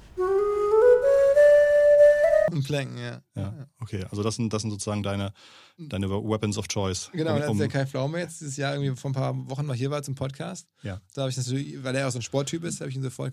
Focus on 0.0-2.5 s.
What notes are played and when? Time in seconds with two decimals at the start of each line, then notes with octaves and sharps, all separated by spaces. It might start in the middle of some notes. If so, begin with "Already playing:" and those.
0.18 F#4
0.28 G4
0.39 G#4
0.72 A4
0.82 B4
1.02 C#5
1.35 D5
1.99 D5
2.24 E5
2.31 D#5